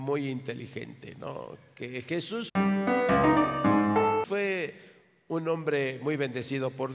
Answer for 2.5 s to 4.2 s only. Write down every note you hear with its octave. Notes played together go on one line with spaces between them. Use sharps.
G3
B3
C#2
D#4
D5
G#2
A4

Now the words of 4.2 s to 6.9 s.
fue un hombre muy bendecido por